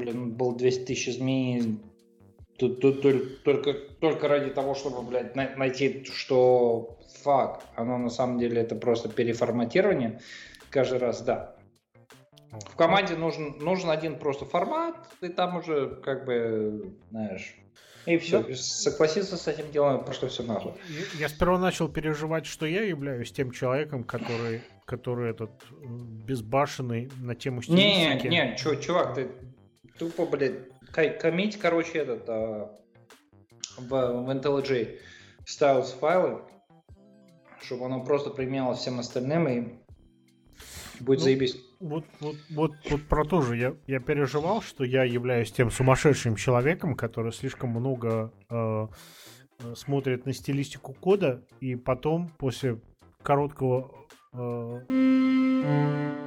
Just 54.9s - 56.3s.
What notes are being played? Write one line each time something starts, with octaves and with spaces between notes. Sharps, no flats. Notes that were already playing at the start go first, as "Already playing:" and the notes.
Already playing: C4
D3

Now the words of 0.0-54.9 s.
блин, было 200 тысяч изменений только, только ради того, чтобы, блядь, найти, что факт, оно на самом деле это просто переформатирование каждый раз, да. В команде нужен, нужен один просто формат, и там уже, как бы, знаешь, и все. Да. Согласиться с этим делом, просто все нахуй. Я, я сперва начал переживать, что я являюсь тем человеком, который, который этот э, безбашенный на тему стилистики. Не, не, чувак, ты тупо, блядь, комить, короче, этот а, в, в IntelliJ styles файлы, чтобы оно просто применялось всем остальным и будет ну, заебись. Вот, вот, вот, вот про то же я, я переживал, что я являюсь тем сумасшедшим человеком, который слишком много э смотрит на стилистику кода, и потом после короткого э,